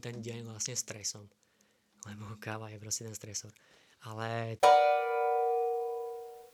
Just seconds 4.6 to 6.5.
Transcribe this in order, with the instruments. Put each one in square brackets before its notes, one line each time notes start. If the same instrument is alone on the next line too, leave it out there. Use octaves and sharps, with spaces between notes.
[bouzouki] A#4 B4 D5 F#5